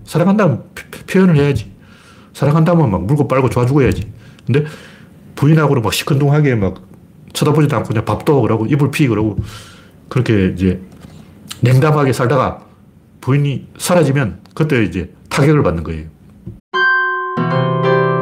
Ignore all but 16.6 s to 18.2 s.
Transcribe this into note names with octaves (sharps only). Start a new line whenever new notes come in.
F#4 C6 G6
B2 E3 B3
C3 C6
E4 G4 C5 D5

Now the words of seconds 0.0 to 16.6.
사랑한다면 표현을 해야지. 사랑한다면 막 물고 빨고 좋아 죽어야지. 근데 부인하고는 막 시큰둥하게 막 쳐다보지도 않고 그냥 밥도 그러고 이불 피 그러고 그렇게 이제 냉담하게 살다가 부인이 사라지면 그때 이제 타격을 받는 거예요.